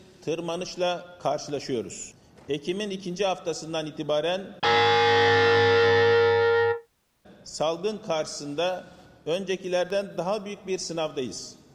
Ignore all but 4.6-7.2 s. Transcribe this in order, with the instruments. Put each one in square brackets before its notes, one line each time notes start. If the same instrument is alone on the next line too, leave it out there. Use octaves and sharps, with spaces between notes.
[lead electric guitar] A#4 G#5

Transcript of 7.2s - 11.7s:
salgın karşısında öncekilerden daha büyük bir sınavdayız.